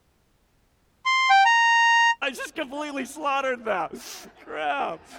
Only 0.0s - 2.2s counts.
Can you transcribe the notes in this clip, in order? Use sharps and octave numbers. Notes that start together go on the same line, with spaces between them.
C6
G5
A#5